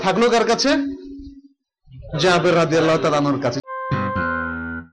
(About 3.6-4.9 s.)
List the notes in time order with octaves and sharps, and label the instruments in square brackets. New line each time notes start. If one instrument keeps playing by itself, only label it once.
[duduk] C5
[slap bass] G2 B2
E2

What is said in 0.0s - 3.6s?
থাকল কার কাছে? জাবের রাজি আল্লাহ তালানোর কাছে।